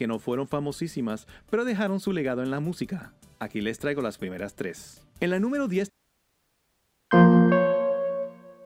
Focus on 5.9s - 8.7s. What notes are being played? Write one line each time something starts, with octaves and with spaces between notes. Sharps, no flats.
F3 A#3 C6 G6
C#5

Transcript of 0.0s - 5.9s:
que no fueron famosísimas, pero dejaron su legado en la música. Aquí les traigo las primeras tres. En la número 10